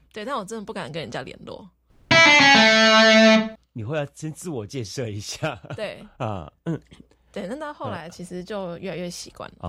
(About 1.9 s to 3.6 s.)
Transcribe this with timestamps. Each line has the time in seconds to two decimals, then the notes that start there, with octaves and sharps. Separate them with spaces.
2.12 E4
2.25 D4
2.40 C#4
2.55 A3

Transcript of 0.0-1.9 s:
对，但我真的不敢跟人家联络。